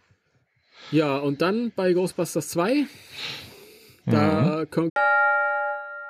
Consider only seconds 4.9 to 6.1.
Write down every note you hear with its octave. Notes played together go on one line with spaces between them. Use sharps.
D5 G#5 F6 A#6